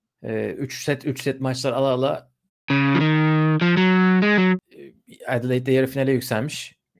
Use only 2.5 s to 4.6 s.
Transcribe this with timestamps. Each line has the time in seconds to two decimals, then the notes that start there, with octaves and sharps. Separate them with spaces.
2.70 C#3
2.95 F3
3.00 D#3
3.61 F3
3.77 F#3
4.22 G#3
4.37 F#3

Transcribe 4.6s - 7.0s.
e, Adelaide'de yarı finale yükselmiş.